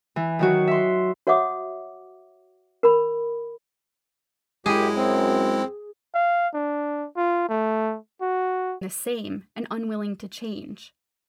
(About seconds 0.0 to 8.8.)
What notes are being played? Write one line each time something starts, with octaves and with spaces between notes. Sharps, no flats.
E3
D#3 F#3 F#4
E5 C6
F#4 C#5 E5 F#5 D6 D#6
A#4 B5
F#2 G#3 E4 G4 G#4
C4
F5
D4
F4
A3
F#4